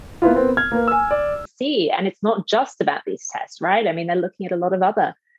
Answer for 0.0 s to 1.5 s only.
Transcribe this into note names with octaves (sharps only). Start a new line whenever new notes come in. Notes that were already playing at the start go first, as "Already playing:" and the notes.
A#3 B3 E4 F4
B3 C4 A#4
F6 G#6
A#3 B4
G#5 E6
D5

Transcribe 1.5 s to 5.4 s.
see. And it's not just about these tests, right? I mean, they're looking at a lot of other